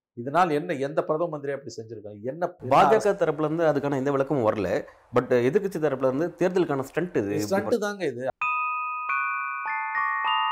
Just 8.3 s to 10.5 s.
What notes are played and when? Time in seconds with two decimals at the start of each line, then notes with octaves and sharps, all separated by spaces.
8.41 B5 D#6 D#7 E7
9.09 C#6 D#6 F#6 D7 D#7
9.66 A5 A6 C7
9.95 C#6 D6 A#6
10.25 A5 B5 D#6 F7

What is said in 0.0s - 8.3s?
இதனால் என்ன எந்த பிரதம மந்திரி அப்படி செஞ்சிருக்காங்க? என்ன பாஜக தரப்புல இருந்து அதுக்கான எந்த விளக்கமும் வரல. பட் எதிர்க்கட்சி தரப்புல இருந்து தேர்தலுக்கான ஸ்டண்ட் இது. ஸ்டண்ட் தாங்க இது.